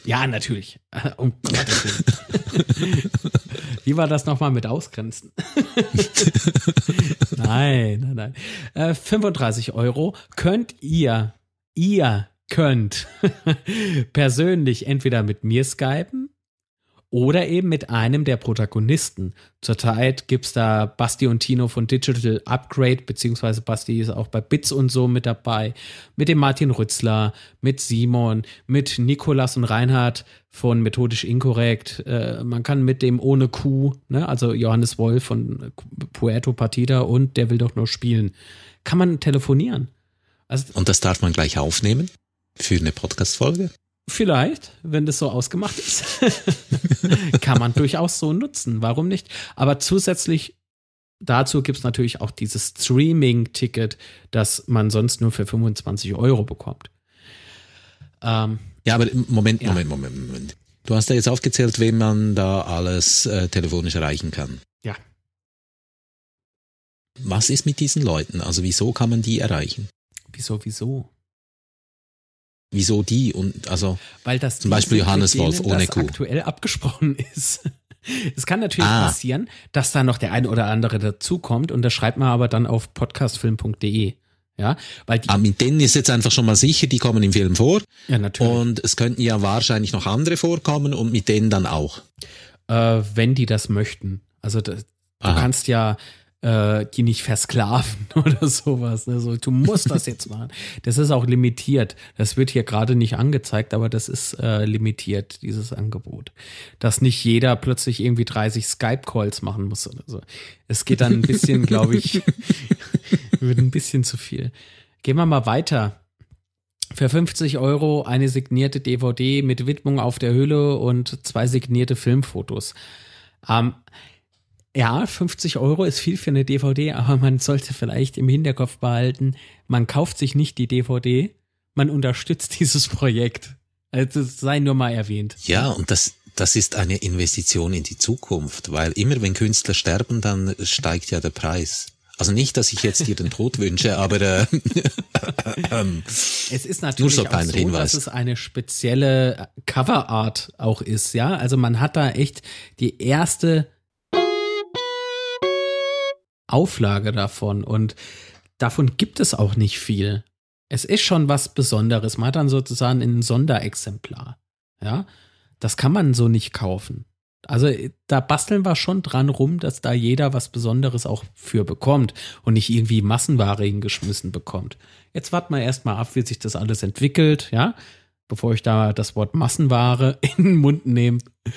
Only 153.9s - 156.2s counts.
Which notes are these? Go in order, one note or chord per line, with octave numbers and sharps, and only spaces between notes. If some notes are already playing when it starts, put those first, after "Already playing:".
F4 F#4 G#4 F5
B4
F#4 C#5